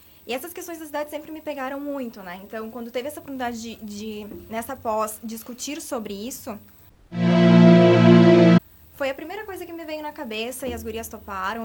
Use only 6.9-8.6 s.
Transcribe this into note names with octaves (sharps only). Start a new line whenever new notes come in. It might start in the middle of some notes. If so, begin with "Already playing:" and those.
A#2 F3 E4